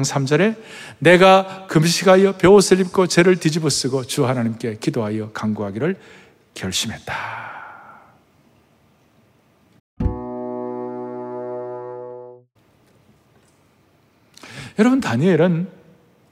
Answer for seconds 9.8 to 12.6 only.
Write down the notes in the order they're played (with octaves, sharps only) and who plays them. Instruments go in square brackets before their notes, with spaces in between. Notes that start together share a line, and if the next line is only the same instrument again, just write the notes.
[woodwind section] B2 [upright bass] B3 D#4